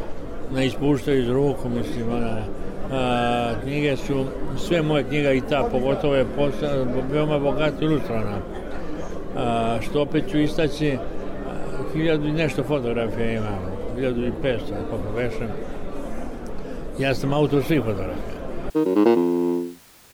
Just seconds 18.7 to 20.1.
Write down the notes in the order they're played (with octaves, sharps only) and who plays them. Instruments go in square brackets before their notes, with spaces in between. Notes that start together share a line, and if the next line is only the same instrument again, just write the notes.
[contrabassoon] D#3
F#2
G#2
A#2
F2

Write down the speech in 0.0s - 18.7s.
ne ispuštaju iz ruku, mislim, ona, a, knjige su, sve moje knjiga i ta, pogotovo je postala, veoma bogato ilustrana, a, što opet ću istaći, hiljadu i nešto fotografija imam, hiljadu i pesto, kako vešem. Ja sam autor svih fotografija.